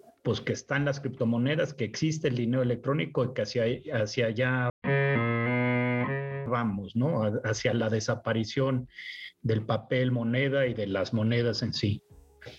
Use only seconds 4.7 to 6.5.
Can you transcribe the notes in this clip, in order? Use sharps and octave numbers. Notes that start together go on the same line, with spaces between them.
C#3
A#2
B2
C#3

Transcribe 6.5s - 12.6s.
vamos, ¿no? Hacia la desaparición del papel moneda y de las monedas en sí.